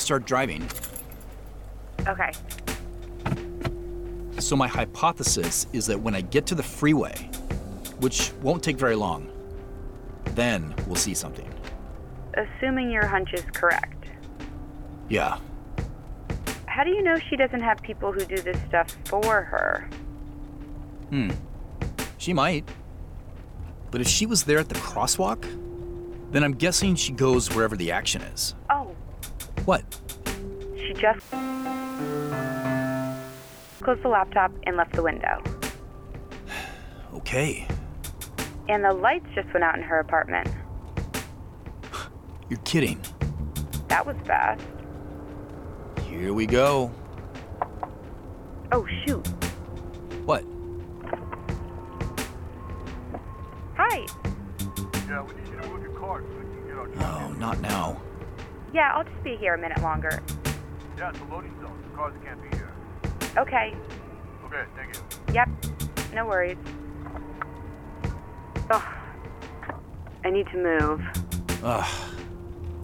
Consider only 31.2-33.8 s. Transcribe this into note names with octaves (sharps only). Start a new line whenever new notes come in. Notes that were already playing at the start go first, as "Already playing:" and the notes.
C4
C4
D3
C3
C3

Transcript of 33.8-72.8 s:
closed the laptop and left the window. Okay. And the lights just went out in her apartment. You're kidding. That was fast. Here we go. Oh, shoot. What? Hi. Yeah, we need you to move your car so we can get our Oh, not now. Yeah, I'll just be here a minute longer. Yeah, it's a loading zone. The cars can't be here. Okay. Okay, thank you. Yep. No worries. Oh, I need to move. Ugh.